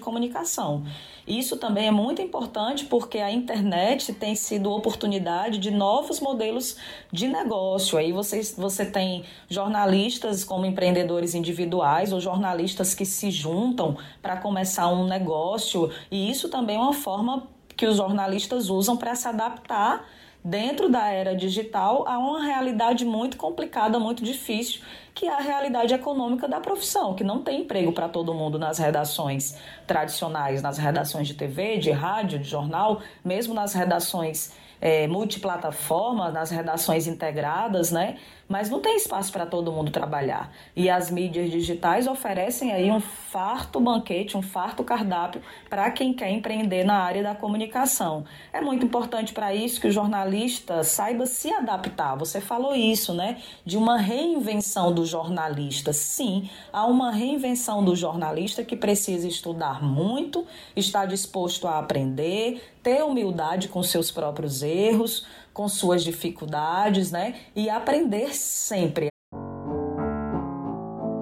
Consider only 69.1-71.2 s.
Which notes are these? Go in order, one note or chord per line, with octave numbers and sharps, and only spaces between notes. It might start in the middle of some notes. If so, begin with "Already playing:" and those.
F#1
F2 D3
D2
C#3 F3
A1
A2 E3 A3 C4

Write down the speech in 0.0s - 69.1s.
comunicação. Isso também é muito importante porque a internet tem sido oportunidade de novos modelos de negócio. Aí você, você tem jornalistas como empreendedores individuais ou jornalistas que se juntam para começar um negócio, e isso também é uma forma que os jornalistas usam para se adaptar dentro da era digital a uma realidade muito complicada, muito difícil, que é a realidade econômica da profissão, que não tem emprego para todo mundo nas redações tradicionais, nas redações de TV, de rádio, de jornal, mesmo nas redações é, multiplataforma, nas redações integradas, né? Mas não tem espaço para todo mundo trabalhar. E as mídias digitais oferecem aí um farto banquete, um farto cardápio para quem quer empreender na área da comunicação. É muito importante para isso que o jornalista saiba se adaptar. Você falou isso, né? De uma reinvenção do jornalista. Sim, há uma reinvenção do jornalista que precisa estudar muito, estar disposto a aprender, ter humildade com seus próprios erros, com suas dificuldades, né? E aprender sempre.